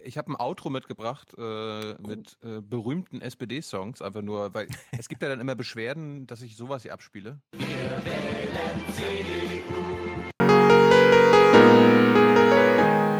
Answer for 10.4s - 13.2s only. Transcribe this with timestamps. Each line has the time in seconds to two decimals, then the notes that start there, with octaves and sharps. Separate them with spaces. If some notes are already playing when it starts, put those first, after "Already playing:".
Already playing: C#3 F#3 A#3 C#4 A#4
10.49 G#4
10.70 A#4
10.91 B4
11.12 A#4
11.33 G#4
11.53 A#2 G#3 B3 D#4 A#4
12.15 G#4
12.36 A#4
12.51 C#5
12.57 B4
12.78 D#3 G#3 D#4 G#5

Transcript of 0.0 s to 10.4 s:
ich hab ein Outro mitgebracht äh, mit äh, berühmten SPD-Songs, einfach nur, weil es gibt ja dann immer Beschwerden, dass ich sowas hier abspiele. Wir wählen CDU.